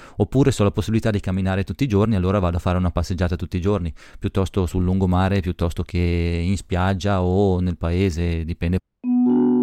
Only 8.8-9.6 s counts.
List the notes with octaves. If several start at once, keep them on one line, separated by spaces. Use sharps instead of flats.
B3
D4 F#4